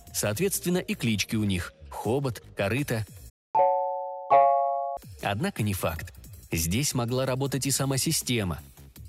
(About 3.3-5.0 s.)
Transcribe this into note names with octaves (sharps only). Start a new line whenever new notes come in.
C#5 F#5 A5
C#5 F5 G#5 C#6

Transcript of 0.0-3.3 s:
Соответственно, и клички у них– Хобот, Корыто.